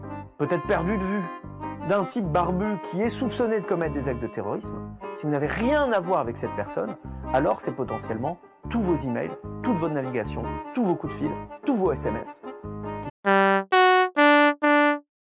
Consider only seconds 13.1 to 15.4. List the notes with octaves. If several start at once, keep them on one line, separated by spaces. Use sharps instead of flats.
G3
F#4
D4
D4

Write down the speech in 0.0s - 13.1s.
peut-être perdu de vue, d'un type barbu qui est soupçonné de commettre des actes de terrorisme, si vous n'avez rien à voir avec cette personne, alors c'est potentiellement tous vos emails toute votre navigation, tous vos coups de fil, tous vos SMS qui